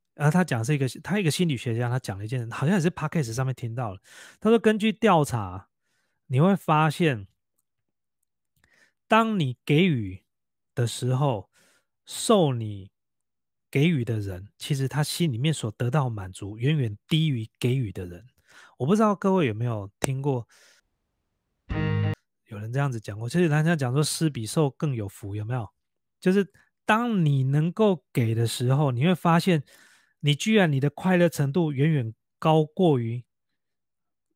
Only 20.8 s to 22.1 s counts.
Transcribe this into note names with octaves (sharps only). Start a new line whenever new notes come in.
G#2 D#3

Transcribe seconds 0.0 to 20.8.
然后他讲是一个，他一个心理学家，他讲了一件，好像也是 podcast 上面听到了。他说，根据调查，你会发现，当你给予的时候，受你。给予的人，其实他心里面所得到满足，远远低于给予的人。我不知道各位有没有听过